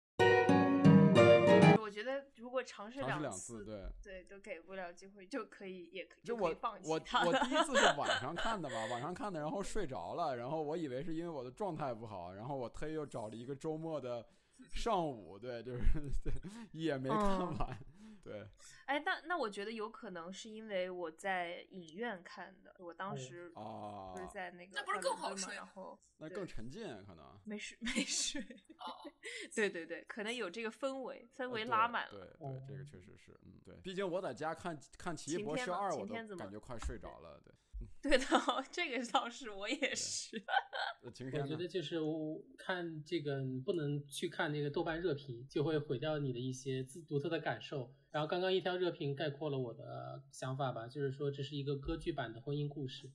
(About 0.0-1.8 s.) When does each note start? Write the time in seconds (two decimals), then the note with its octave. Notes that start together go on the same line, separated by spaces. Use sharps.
0.19 F#4 A#4 B4
0.49 C#4
0.84 D#3 G3
1.15 F4 A#4 D5 D#5 F5
1.47 E4 G#4 A#4
1.62 D#3 G#4 E5 G5 A5